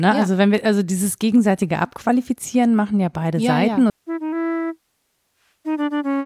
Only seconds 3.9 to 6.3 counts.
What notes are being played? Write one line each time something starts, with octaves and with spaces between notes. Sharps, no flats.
E4
D#4
E4
D#4
D4
D4
C#4